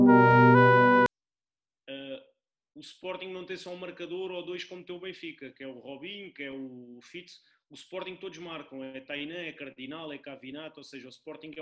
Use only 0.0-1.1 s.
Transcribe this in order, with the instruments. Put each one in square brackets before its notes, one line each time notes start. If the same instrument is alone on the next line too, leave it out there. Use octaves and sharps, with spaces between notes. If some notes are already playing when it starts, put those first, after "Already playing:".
Already playing: [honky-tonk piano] B2 G3
[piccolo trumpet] A#4
B4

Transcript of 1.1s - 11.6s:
Uh, o Sporting não tem só um marcador ou dois como tem o Benfica, que é o Robinho, que é o Fitz. O Sporting todos marcam, é Tainan, é Cardinal, é Cavinato, ou seja, o Sporting é